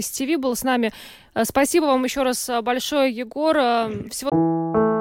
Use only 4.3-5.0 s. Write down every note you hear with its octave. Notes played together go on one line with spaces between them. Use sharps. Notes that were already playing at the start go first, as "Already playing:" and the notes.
E3
A3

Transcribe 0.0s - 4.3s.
ICTV, был с нами. Э, спасибо вам еще раз большое, Егор. Э, всего